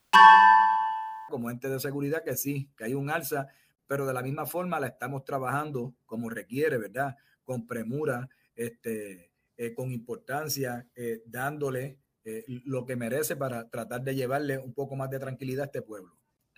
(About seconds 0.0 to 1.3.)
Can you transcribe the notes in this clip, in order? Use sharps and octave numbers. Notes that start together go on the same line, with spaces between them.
A5 B5 C#6 G6 A6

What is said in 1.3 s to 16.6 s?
Como ente de seguridad que sí, que hay un alza, pero de la misma forma la estamos trabajando como requiere, ¿verdad? Con premura, este, eh, con importancia, eh, dándole lo que merece para tratar de llevarle un poco más de tranquilidad a este pueblo.